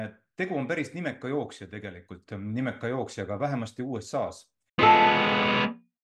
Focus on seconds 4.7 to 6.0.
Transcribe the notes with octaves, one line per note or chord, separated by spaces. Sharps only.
G#3 B3 F4 A4